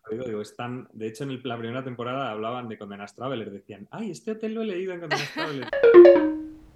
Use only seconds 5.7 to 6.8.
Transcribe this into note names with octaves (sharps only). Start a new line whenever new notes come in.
C#5
A#4
F4
C#5
D#4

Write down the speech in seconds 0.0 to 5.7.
digo, están, de hecho, en la primera temporada hablaban de Condenas Traveler, decían, ay, este hotel lo he leído en Condenas Traveler.